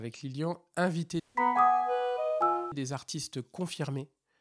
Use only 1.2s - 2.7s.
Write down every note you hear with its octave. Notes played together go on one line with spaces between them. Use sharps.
B3 A#5 B5 B6
F#5 G#5 D6 D#6
B4
D#5
F4 G#5 E6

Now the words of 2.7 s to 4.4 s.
des artistes confirmés,